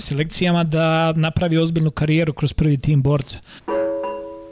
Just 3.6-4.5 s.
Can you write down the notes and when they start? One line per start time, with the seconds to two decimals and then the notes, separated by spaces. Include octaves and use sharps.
3.68 E4 G#4 C#5 B5
4.03 B5